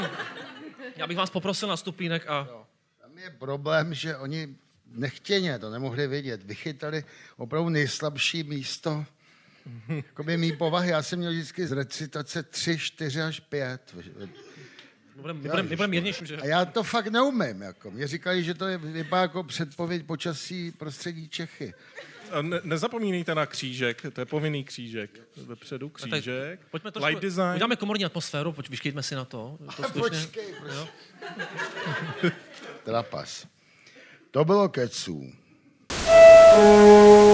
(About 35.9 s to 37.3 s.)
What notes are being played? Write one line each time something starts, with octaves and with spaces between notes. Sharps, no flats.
E5
G#3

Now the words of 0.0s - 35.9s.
Já bych vás poprosil na stupínek a... Tam je problém, že oni nechtěně to nemohli vidět. Vychytali opravdu nejslabší místo jakoby mý povahy. Já jsem měl vždycky z recitace tři, čtyři až pět. My budeme my budem, my budem mírnější, že... A já to fakt neumím. Jako. Mě říkali, že to je, vypadá jako předpověď počasí prostředí Čechy. A ne, nezapomínejte na křížek, to je povinný křížek. Vepředu křížek. Pojďme Light trošku, design. uděláme komorní atmosféru, pojď, vyškejme si na to. to Počkej, prosím. Trapas. To bylo keců.